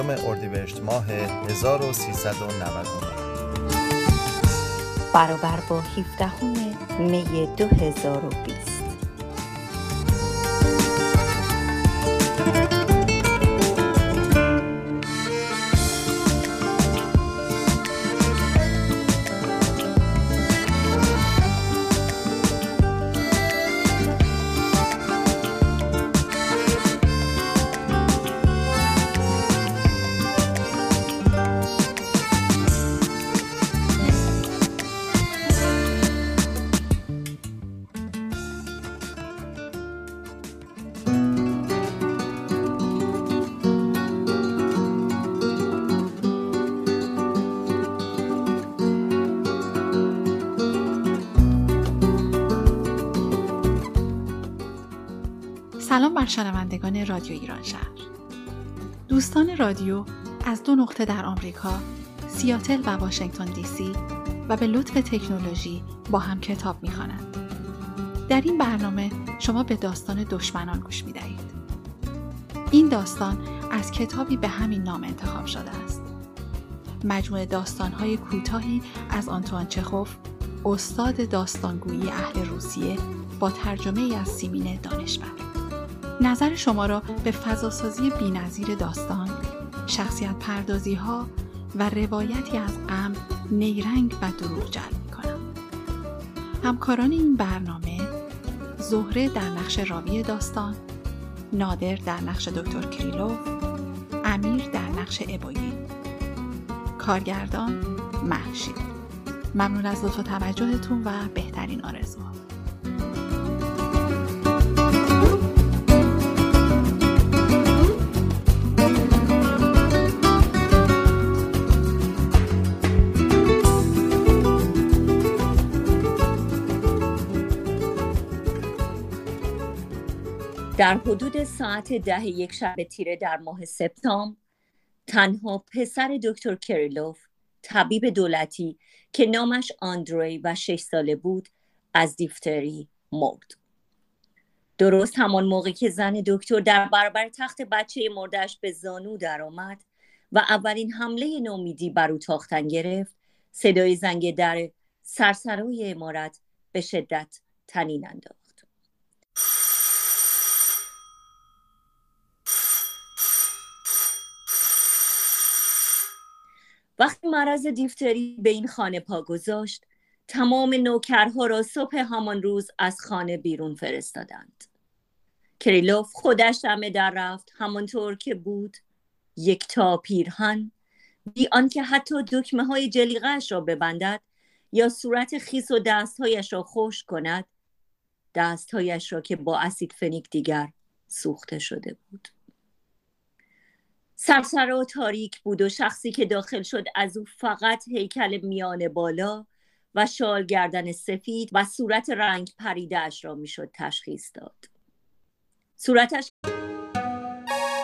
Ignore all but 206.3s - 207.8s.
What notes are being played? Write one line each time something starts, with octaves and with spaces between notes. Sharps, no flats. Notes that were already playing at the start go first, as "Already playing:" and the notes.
D#4 G#4
B3
C#5 G#5 A#5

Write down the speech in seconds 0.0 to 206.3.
اردیبهشت ماه 1399 برابر با 17 می 2020 سلام بر شنوندگان رادیو ایران شهر. دوستان رادیو از دو نقطه در آمریکا سیاتل و واشنگتن دی سی و به لطف تکنولوژی با هم کتاب می‌خوانند. در این برنامه شما به داستان دشمنان گوش می‌دهید. این داستان از کتابی به همین نام انتخاب شده است. مجموعه داستانهای کوتاهی از آنتوان چخوف استاد داستانگویی اهل روسیه با ترجمه از سیمین دانشور. نظر شما را به فضاسازی بینظیر داستان، شخصیت پردازی ها و روایتی از غم، نیرنگ و دروغ جلب می کنم. همکاران این برنامه زهره در نقش راوی داستان، نادر در نقش دکتر کریلوف، امیر در نقش ابایی، کارگردان محشید. ممنون از لطف توجهتون و بهترین آرزوها. در حدود ساعت ده یک شب تیره در ماه سپتامبر تنها پسر دکتر کریلوف طبیب دولتی که نامش آندری و شش ساله بود از دیفتری مرد. درست همان موقع که زن دکتر در برابر تخت بچه مردش به زانو درآمد و اولین حمله نومیدی بر او تاختن گرفت صدای زنگ در سرسرای امارت به شدت تنین انداخت. وقتی مرض دیفتری به این خانه پا گذاشت تمام نوکرها را صبح همان روز از خانه بیرون فرستادند. کریلوف خودش دمه در رفت همانطور که بود. یک تا پیرهن بی آنکه حتی دکمه های جلیقهاش را ببندد یا صورت خیس و دستهایش را خوش کند دستهایش را که با اسید فنیک دیگر سوخته شده بود. سرسرا تاریک بود و شخصی که داخل شد از او فقط هیکل میان بالا و شال گردن سفید و صورت رنگ پریدهش را می‌شد تشخیص داد صورتش